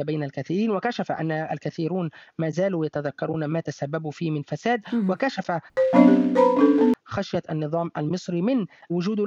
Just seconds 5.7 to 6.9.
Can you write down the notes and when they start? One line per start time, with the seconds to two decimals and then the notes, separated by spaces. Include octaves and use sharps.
5.77 C5
5.93 F#3 B3 C4 D4 C#5 D#5
6.08 G4
6.35 B4 C5 A#5 B5
6.56 C#4 D4 A4
6.78 B3 A4